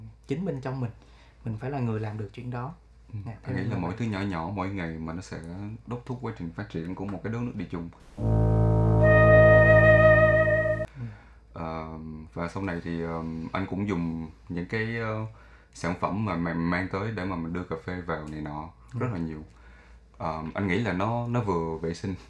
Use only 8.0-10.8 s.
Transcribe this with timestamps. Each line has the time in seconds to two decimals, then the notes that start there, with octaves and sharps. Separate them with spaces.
8.20 A1
9.01 D#5